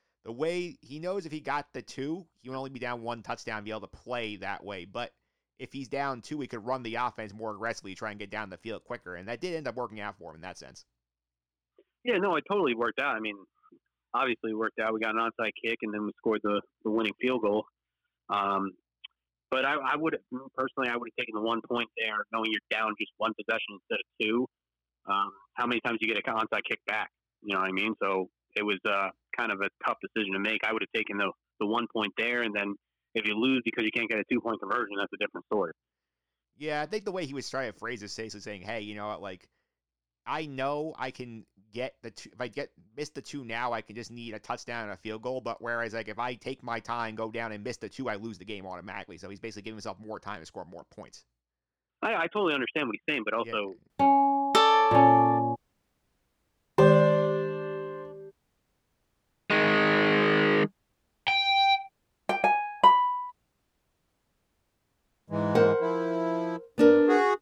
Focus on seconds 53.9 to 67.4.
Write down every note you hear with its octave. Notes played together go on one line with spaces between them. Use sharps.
C#4
A4 C#5 D5
A#2 C#4
D#3 G#3 D4 G4 C5
D#3 G#3
G5
G5
G#5
B5
G#2 E3 G#3
A#4 C5 F#5
F3 E4
G2 B3 D4 A#4
F#4 G#4